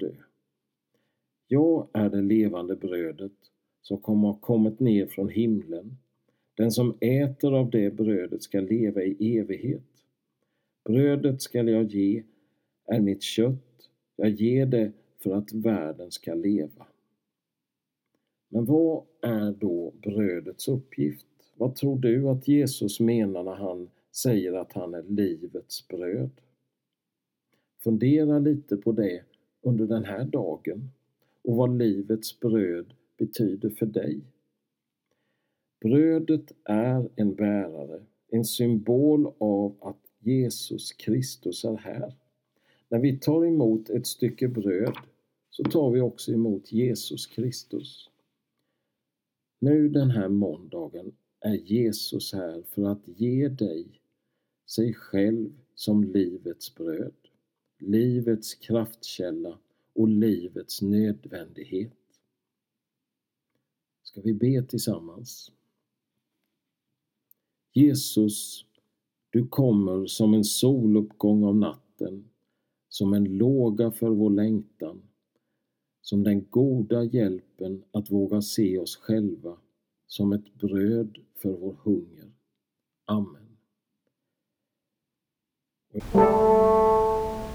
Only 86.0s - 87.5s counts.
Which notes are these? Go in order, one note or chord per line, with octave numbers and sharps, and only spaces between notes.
G3 A3 A4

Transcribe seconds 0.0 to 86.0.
dö. Jag är det levande brödet som har kommit ner från himlen. Den som äter av det brödet skall leva i evighet. Brödet skall jag ge är mitt kött, jag ger det för att världen ska leva. Men vad är då brödets uppgift? Vad tror du att Jesus menar när han säger att han är livets bröd? Fundera lite på det under den här dagen och vad livets bröd betyder för dig. Brödet är en bärare, en symbol av att Jesus Kristus är här. När vi tar emot ett stycke bröd så tar vi också emot Jesus Kristus. Nu den här måndagen är Jesus här för att ge dig sig själv som livets bröd, livets kraftkälla och livets nödvändighet. Ska vi be tillsammans? Jesus, du kommer som en soluppgång av natten, som en låga för vår längtan, som den goda hjälpen att våga se oss själva, som ett bröd för vår hunger. Amen. Och